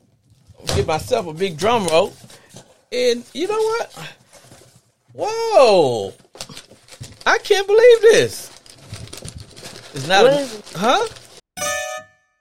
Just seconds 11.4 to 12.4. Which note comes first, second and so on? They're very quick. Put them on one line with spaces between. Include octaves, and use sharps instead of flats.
F#5 D5 D#5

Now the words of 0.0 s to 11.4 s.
give myself a big drum roll. And you know what? Whoa! I can't believe this. It's not, a, it? huh?